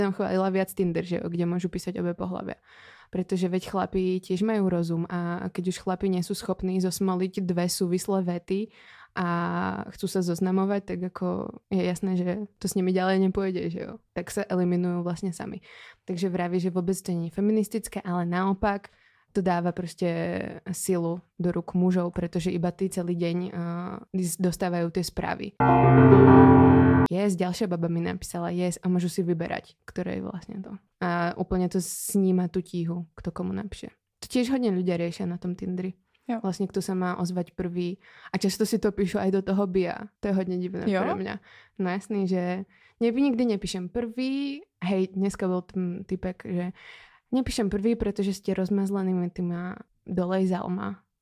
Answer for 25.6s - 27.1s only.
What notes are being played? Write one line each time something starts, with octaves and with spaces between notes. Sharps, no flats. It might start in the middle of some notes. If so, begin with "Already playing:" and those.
Already playing: C2
F4
C3
G1
G3
F2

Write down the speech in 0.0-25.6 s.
tam chválila viac Tinder, že, kde môžu písať obe pohľavia. Pretože veď chlapi tiež majú rozum a keď už chlapi nie sú schopní zosmoliť dve súvislé vety a chcú sa zoznamovať, tak ako je jasné, že to s nimi ďalej nepôjde, že jo. Tak sa eliminujú vlastne sami. Takže vraví, že vôbec to nie je feministické, ale naopak to dáva proste silu do ruk mužov, pretože iba tí celý deň uh, dostávajú tie správy.